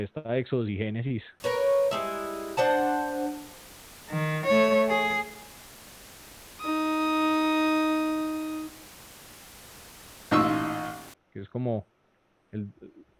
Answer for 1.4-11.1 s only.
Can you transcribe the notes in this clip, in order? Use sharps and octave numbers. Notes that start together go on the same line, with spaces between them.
A#4 B4 C#5
G3 G#3 E4
D4 C5 F#5 A5
D#3
A3 C#5
G#4
D#4 D#6
A1 A#2 D#4 F4 C#6 E6